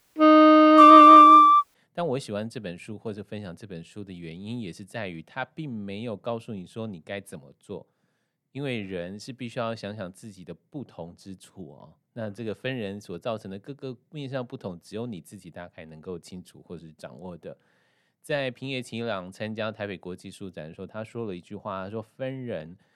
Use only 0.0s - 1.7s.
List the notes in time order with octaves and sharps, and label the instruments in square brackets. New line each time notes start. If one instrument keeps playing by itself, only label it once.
[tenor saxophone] D#4
[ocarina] D6